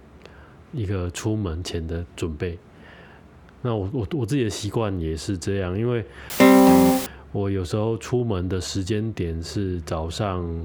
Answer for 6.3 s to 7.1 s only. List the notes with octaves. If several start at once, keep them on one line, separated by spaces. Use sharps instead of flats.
G3 C4
F2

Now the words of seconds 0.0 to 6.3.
一个出门前的准备。那我我我自己的习惯也是这样，因为